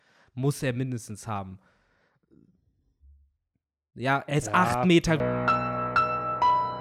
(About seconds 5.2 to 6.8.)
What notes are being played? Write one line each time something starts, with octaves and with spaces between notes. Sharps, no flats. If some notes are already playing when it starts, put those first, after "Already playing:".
Already playing: B1 B2 B3
E6
E6
B5